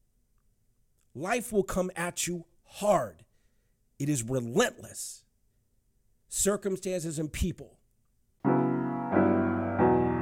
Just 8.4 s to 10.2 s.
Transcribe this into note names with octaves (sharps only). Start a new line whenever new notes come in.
C#3 F#3 B3 E4
G1 G2 F#3 B3 E4
E2 B2 F#3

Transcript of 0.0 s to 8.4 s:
Life will come at you hard, it is relentless. Circumstances and people